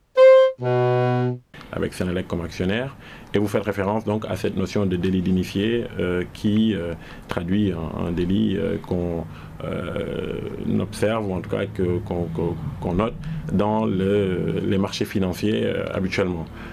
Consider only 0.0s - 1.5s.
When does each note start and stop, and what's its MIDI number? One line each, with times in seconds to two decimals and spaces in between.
0.17 0.47 72
0.62 1.29 47